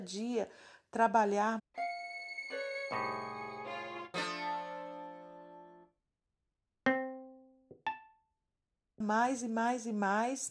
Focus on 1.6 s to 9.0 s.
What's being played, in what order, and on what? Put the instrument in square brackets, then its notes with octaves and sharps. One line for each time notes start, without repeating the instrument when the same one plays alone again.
[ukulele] F5 [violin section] C#7
[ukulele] A4 B4 D5 [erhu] C#5
[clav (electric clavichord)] C2 A2 D#4 [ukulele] G4 C5 [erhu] G#4
[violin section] F4 C#5
[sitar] F3 A3 D4
[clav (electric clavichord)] C4
A5